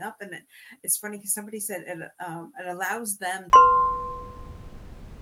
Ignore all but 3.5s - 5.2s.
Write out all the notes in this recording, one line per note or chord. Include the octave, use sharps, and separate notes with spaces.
B4 C6